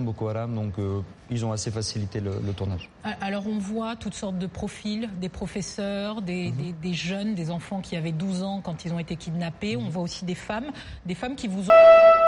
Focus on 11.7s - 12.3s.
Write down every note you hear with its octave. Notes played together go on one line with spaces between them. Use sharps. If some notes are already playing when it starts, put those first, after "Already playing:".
Already playing: E5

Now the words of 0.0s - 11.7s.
Boko Haram, donc euh, ils ont assez facilité le, tournage. Alors on voit toutes sortes de profils, des professeurs, des, mhm. jeunes, des enfants qui avaient 12 ans quand ils ont été kidnappés. On mhm. voit aussi des femmes, des femmes qui vous